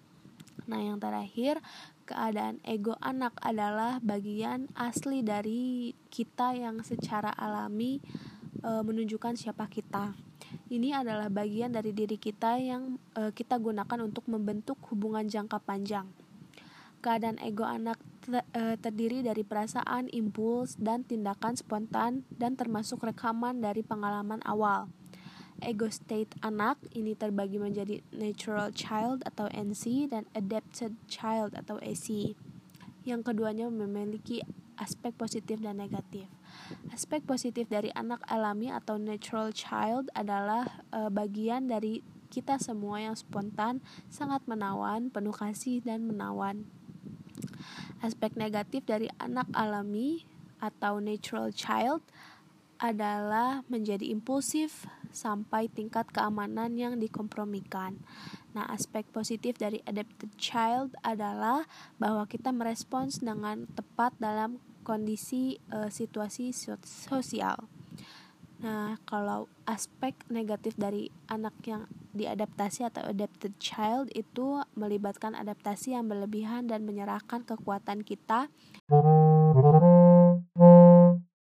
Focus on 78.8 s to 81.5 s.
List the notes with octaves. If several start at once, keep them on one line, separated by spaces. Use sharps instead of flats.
D3
D#3
C3
D3
D#3
F3
F3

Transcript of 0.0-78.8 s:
Nah, yang terakhir, keadaan ego anak adalah bagian asli dari kita yang secara alami e, menunjukkan siapa kita. Ini adalah bagian dari diri kita yang e, kita gunakan untuk membentuk hubungan jangka panjang. Keadaan ego anak e, terdiri dari perasaan, impuls, dan tindakan spontan dan termasuk rekaman dari pengalaman awal. ego state anak ini terbagi menjadi natural child atau NC dan adapted child atau AC. Yang keduanya memiliki aspek positif dan negatif. Aspek positif dari anak alami atau natural child adalah e, bagian dari kita semua yang spontan, sangat menawan, penuh kasih dan menawan. Aspek negatif dari anak alami atau natural child adalah menjadi impulsif sampai tingkat keamanan yang dikompromikan. Nah, aspek positif dari adapted child adalah bahwa kita merespons dengan tepat dalam kondisi uh, situasi sosial. Nah, kalau aspek negatif dari anak yang diadaptasi atau adapted child itu melibatkan adaptasi yang berlebihan dan menyerahkan kekuatan kita